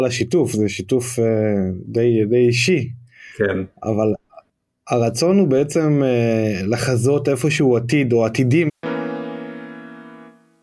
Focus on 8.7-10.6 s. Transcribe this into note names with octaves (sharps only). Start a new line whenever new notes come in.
E3 A#3 B3 C#4 A#4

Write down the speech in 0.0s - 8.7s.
השיתוף, זה שיתוף uh, די, די אישי. כן. אבל הרצון הוא בעצם אה, לחזות איפשהו עתיד או עתידים